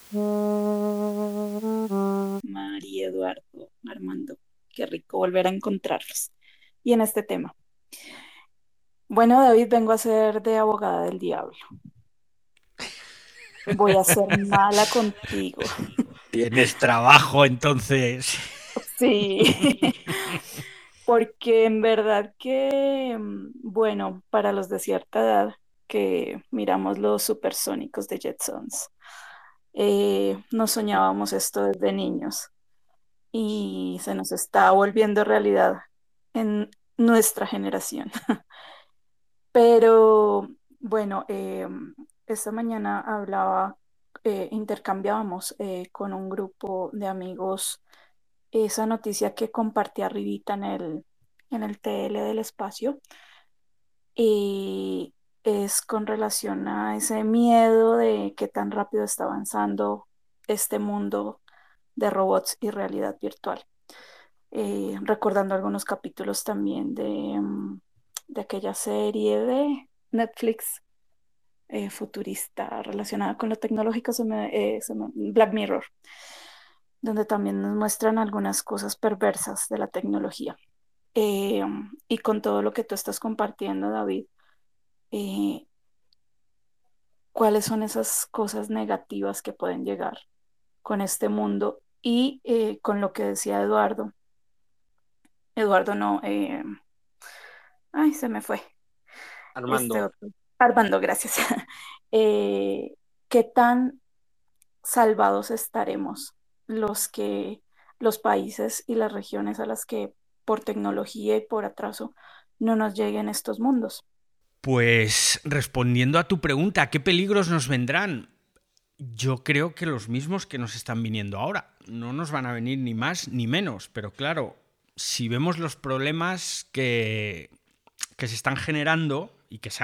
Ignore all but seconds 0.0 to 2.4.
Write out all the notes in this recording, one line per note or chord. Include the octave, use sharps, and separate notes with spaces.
G#3
A3
G3